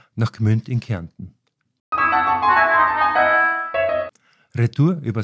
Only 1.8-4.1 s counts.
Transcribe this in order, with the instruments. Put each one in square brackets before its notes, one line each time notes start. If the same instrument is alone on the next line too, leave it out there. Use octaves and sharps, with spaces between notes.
[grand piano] D#6
[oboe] E4 [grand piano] C#6 E6
[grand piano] F#5 A5
A5 C#6
G#5 C6
[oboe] F#4 [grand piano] A5
[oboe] E4 [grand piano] E5 G#5
[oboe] E4
[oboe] D#4 [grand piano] C6
[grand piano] A5
[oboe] D#4
[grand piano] G#5
[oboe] E4 [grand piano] D#5 F#5
[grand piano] C#5 E5
D#5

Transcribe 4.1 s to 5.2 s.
Retour über